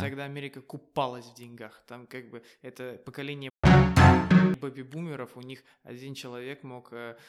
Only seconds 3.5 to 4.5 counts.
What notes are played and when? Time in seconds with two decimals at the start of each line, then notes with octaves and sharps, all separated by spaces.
3.64 D2 C#3 F#3
3.96 F2 C3 D#3 F#3 A5
4.31 D#3 F#3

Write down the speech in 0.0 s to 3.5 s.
Тогда Америка купалась в деньгах. Там как бы это поколение